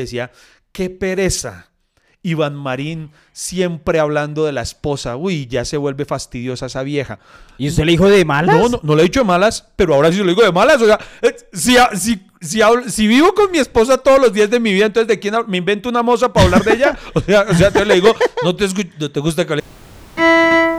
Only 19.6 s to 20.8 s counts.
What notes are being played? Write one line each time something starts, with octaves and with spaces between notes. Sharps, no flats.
E4